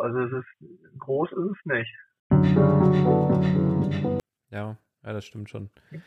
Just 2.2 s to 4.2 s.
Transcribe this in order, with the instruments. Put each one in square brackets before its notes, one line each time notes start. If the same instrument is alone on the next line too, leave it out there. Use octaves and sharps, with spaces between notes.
[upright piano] F#2 [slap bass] D3
[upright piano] C#3 G3 C#4
F#3
B3 D4 F#4 A4
F#2
C#3 E3
G2
B3